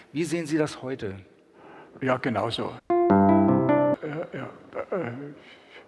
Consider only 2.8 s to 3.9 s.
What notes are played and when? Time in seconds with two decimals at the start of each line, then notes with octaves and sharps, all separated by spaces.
2.90 F4
3.10 G2
3.29 E4
3.48 C3
3.69 D4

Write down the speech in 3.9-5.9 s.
Äh, äh,